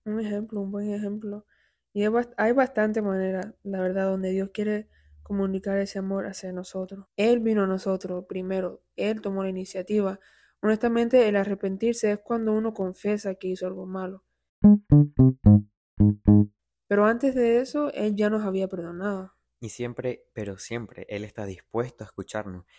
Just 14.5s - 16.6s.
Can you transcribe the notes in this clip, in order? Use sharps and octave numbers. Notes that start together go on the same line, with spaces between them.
G#3
D3
C3
G#2
G#2
G#2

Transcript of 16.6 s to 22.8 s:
Pero antes de eso, Él ya nos había perdonado. Y siempre, pero siempre, Él está dispuesto a escucharnos.